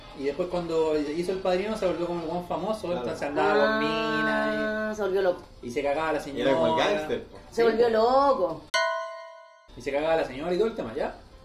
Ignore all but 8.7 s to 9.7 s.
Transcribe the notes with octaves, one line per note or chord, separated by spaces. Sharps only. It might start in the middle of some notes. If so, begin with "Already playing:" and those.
D#5 E5 B5 C6 F#6 C7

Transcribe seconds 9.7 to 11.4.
Y se cagaba a la señora y todo el tema, ¿ya?